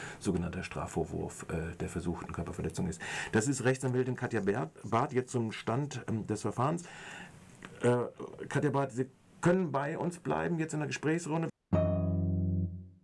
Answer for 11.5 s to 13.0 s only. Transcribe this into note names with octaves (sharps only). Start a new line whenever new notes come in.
F#2 E3 D#5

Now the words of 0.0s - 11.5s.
sogenannter Strafvorwurf äh, der versuchten Körperverletzung ist. Das ist Rechtsanwältin Katja Barth jetzt zum Stand ähm, des Verfahrens. Äh, Katja Barth, können bei uns bleiben jetzt in der Gesprächsrunde.